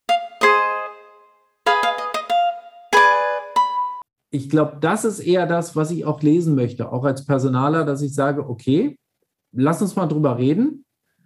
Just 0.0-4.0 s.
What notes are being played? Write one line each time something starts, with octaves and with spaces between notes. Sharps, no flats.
F5
G#4 C5 D#5
G#4 B4 D#5 F5
F5
D#5
D#5
F5
G#4 B4 D5 G#5
B5